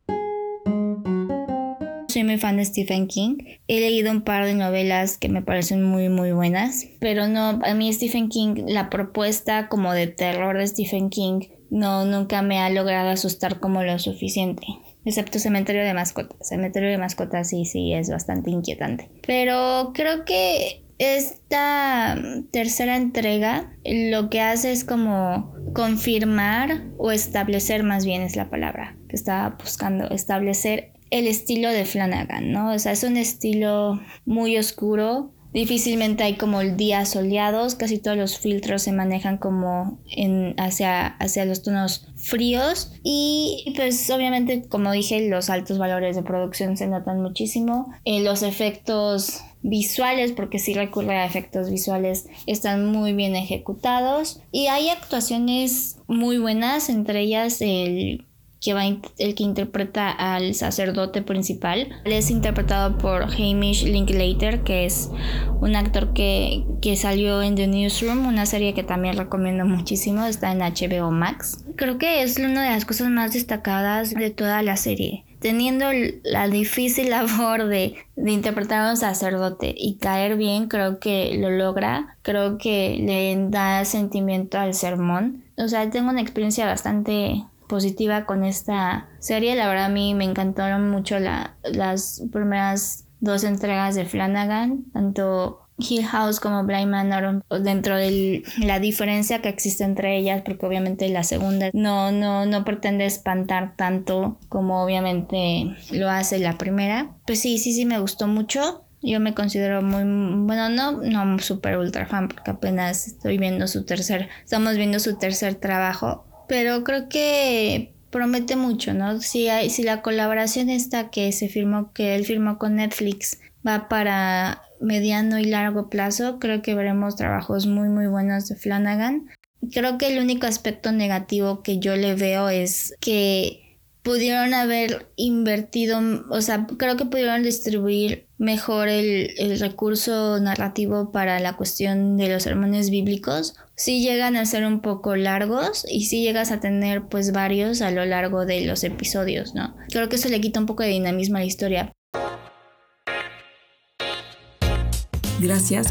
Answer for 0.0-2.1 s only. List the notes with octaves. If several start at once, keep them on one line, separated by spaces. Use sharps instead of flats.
G#4
G#3
F#3
C#4
C4
D#4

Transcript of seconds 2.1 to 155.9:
soy muy fan de Stephen King. He leído un par de novelas que me parecen muy muy buenas, pero no, a mí Stephen King, la propuesta como de terror de Stephen King no nunca me ha logrado asustar como lo suficiente. Excepto Cementerio de Mascotas. Cementerio de Mascotas sí, sí, es bastante inquietante. Pero creo que esta tercera entrega lo que hace es como confirmar o establecer más bien es la palabra que estaba buscando, establecer el estilo de Flanagan, ¿no? O sea, es un estilo muy oscuro, difícilmente hay como días soleados, casi todos los filtros se manejan como en hacia, hacia los tonos fríos y pues obviamente como dije los altos valores de producción se notan muchísimo, eh, los efectos visuales, porque si recurre a efectos visuales, están muy bien ejecutados. Y hay actuaciones muy buenas, entre ellas el que va el que interpreta al sacerdote principal. es interpretado por Hamish Linklater, que es un actor que, que salió en The Newsroom, una serie que también recomiendo muchísimo, está en HBO Max. Creo que es una de las cosas más destacadas de toda la serie teniendo la difícil labor de, interpretar a un sacerdote y caer bien, creo que lo logra, creo que le da sentimiento al sermón. O sea, tengo una experiencia bastante positiva con esta serie. La verdad a mí me encantaron mucho las primeras dos entregas de Flanagan, tanto Hill House como Blind Manor dentro de la diferencia que existe entre ellas porque obviamente la segunda no no no pretende espantar tanto como obviamente lo hace la primera pues sí sí sí me gustó mucho yo me considero muy bueno no no super ultra fan porque apenas estoy viendo su tercer estamos viendo su tercer trabajo pero creo que promete mucho, ¿no? Si hay, si la colaboración esta que se firmó, que él firmó con Netflix, va para mediano y largo plazo, creo que veremos trabajos muy muy buenos de Flanagan. Creo que el único aspecto negativo que yo le veo es que pudieron haber invertido, o sea, creo que pudieron distribuir mejor el, recurso narrativo para la cuestión de los sermones bíblicos. Sí llegan a ser un poco largos y sí llegas a tener pues varios a lo largo de los episodios, ¿no? Creo que eso le quita un poco de dinamismo a la historia. Gracias